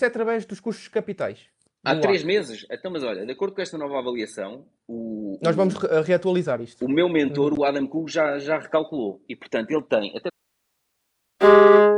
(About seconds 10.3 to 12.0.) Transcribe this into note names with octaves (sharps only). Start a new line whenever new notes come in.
G#3 G4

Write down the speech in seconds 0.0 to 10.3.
é através dos custos capitais. Há Do três lado. meses? Então, mas olha, de acordo com esta nova avaliação, o, Nós vamos re- reatualizar isto. o meu mentor, o Adam Cook, já, já recalculou. E, portanto, ele tem, até